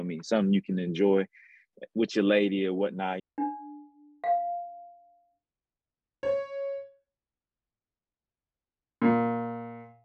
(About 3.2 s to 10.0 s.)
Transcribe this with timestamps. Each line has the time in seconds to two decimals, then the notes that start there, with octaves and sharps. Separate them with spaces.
3.38 D4
4.24 F5
6.23 C#5
9.02 A#2